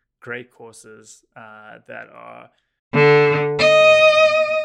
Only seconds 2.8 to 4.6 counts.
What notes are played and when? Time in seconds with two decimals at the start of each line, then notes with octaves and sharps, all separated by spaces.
2.94 D3
3.60 D#5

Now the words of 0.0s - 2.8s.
great courses uh, that are